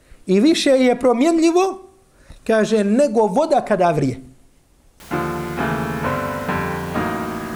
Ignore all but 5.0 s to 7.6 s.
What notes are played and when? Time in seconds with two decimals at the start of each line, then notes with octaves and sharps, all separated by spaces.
5.11 D#2 D3 F3
5.57 D#2 C#3 E3 A3
6.03 G1 G2 D3 G3 C4
6.48 F2 D3 G3
6.94 A1 A2 F#3 A#3 D#4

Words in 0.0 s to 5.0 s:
i više je promjenljivo kaže nego voda kada vrije